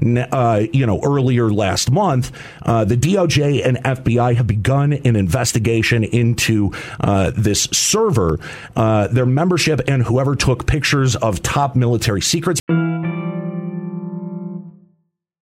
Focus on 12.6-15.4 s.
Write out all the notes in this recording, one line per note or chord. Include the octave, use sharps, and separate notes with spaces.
E3 E4 F5
F3 G3 D5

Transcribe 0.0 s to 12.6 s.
uh, you know earlier last month, uh, the DOJ and FBI have begun an investigation into uh, this server, uh, their membership, and whoever took pictures of top military secrets.